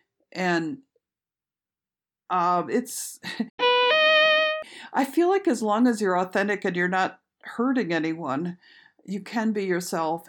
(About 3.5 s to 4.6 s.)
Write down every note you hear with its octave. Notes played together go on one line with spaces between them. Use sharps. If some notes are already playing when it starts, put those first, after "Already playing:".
B4
D#5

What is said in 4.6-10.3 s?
I feel like as long as you're authentic and you're not hurting anyone, you can be yourself.